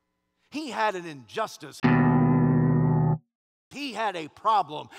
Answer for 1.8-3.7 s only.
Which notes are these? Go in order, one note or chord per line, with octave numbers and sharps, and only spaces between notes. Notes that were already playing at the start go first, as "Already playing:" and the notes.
D#2 B2